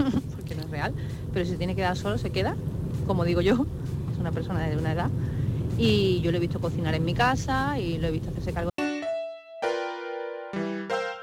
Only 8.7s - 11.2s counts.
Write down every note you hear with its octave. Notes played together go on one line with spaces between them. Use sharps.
D4 F#4 E7
E5
F4 A#4 B4 D5 G5
E3 G3
A#4 C5 F5 G5 E6 G6